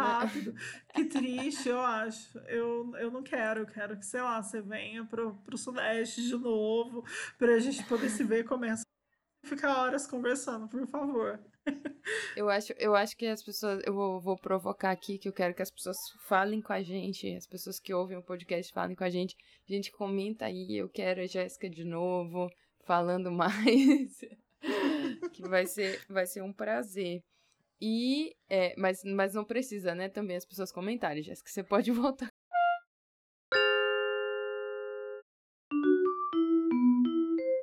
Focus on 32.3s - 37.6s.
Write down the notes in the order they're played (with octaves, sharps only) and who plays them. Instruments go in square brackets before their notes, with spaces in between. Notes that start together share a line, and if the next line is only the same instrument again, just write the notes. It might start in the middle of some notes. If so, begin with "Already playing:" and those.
[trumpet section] F5
[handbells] G#4 C5 [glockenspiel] F6 A6 F7
[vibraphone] D4
F#4
D6
E4
B3
E4
C5